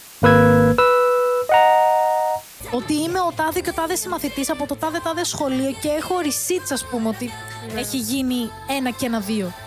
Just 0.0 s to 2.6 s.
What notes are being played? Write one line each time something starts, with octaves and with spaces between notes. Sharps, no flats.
G#1 A#3 B4 E6 G#6
B4 E6
D#5 F#5 A#5